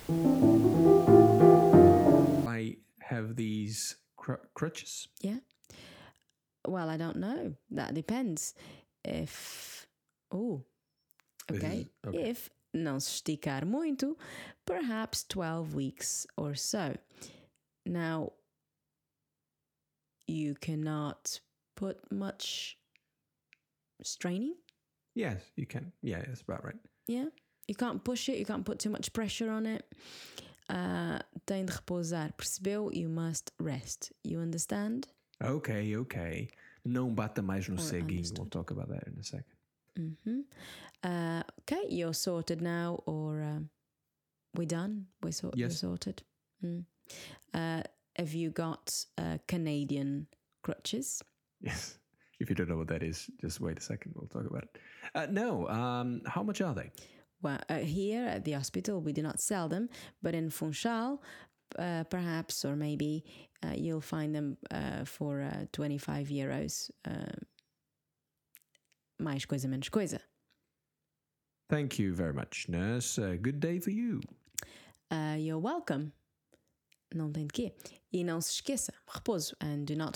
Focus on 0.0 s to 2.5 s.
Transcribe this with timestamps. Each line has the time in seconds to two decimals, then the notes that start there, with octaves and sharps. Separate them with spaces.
0.09 E3
0.24 C4 D4
0.42 A2 D4 E4
0.64 E4 F#4
0.74 E3
0.85 F4 G4
1.07 A2 F4 G4
1.40 E3 F4 G4
1.73 F#2 D#4 F4
2.06 C#3 E3 D4 E4